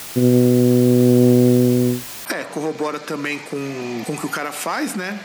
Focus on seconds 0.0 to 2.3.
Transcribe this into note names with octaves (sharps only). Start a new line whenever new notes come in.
B2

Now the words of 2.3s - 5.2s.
É, corrobora também com, com o que o cara faz, né?